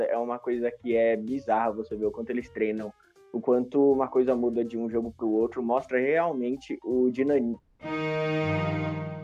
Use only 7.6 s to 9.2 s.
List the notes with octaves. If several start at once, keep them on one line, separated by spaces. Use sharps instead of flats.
D#3 D#4
G2 F3